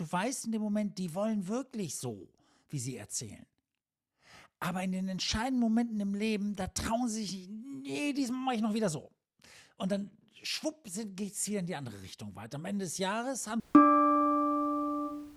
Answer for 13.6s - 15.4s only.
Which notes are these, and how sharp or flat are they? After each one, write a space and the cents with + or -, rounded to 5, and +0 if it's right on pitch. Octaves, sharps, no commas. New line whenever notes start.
D4 +0 D6 +0